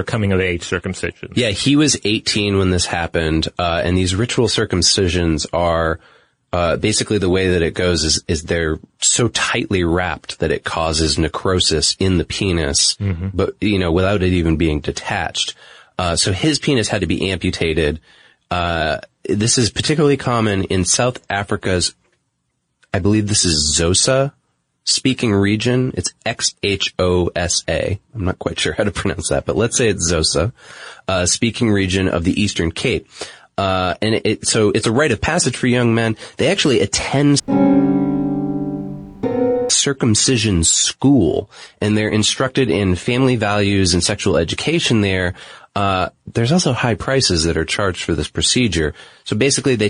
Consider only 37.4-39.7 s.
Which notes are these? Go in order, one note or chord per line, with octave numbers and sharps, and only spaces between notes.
D3 G3 C4 C#4
B3 C4 A#4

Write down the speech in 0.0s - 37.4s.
coming of age circumcisions. Yeah, he was 18 when this happened, uh, and these ritual circumcisions are uh, basically the way that it goes is is they're so tightly wrapped that it causes necrosis in the penis, but you know without it even being detached. Uh, so his penis had to be amputated. Uh, this is particularly common in South Africa's, I believe this is Zosa speaking region. It's X-H-O-S-A. I'm not quite sure how to pronounce that, but let's say it's Zosa, uh, speaking region of the Eastern Cape. Uh, and it, so it's a rite of passage for young men. They actually attend